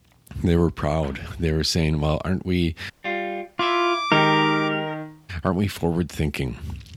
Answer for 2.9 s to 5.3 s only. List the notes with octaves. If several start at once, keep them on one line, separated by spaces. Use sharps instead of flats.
G3 F4
E4 F4 E5 D6
D#3 G#3 D#4 G4 A#4